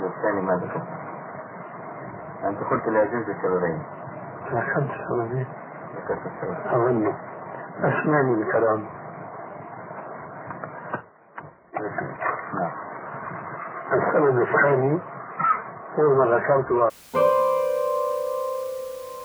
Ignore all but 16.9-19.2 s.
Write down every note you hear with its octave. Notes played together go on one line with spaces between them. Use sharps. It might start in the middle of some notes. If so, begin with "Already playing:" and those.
B4 C5 D5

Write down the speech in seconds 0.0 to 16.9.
والثاني ما ذكرت. أنت قلت لا يجوز السببين. أخذت سببين ذكرت السبب. أظن. أسمعني الكلام السبب الثاني هو ما ذكرته